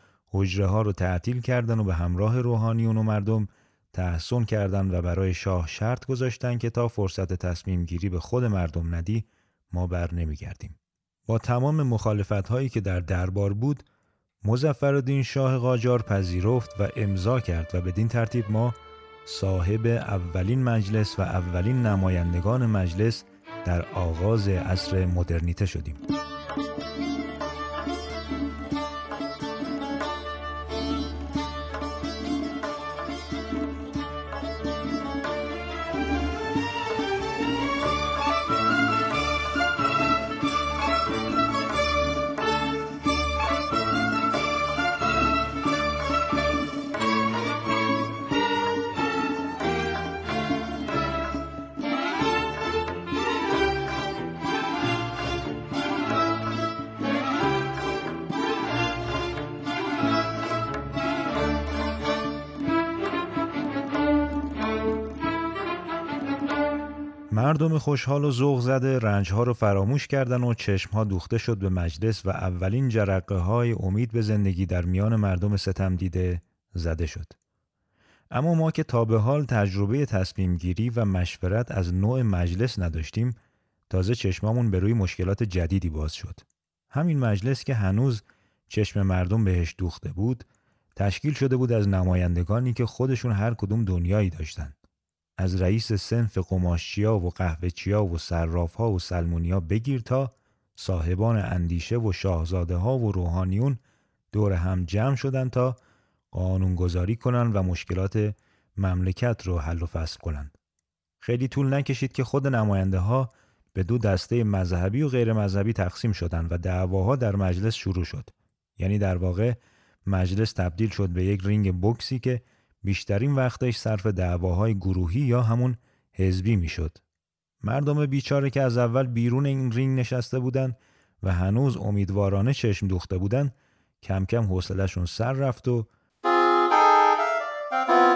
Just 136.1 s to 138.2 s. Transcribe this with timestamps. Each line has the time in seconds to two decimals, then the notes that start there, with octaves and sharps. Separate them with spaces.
136.24 C4 F4 G#4
136.71 D#4 G#4 A4 G5
137.19 E5 F5
137.40 D5
137.72 C4 F5 G5
137.88 B3 C4 E4 F4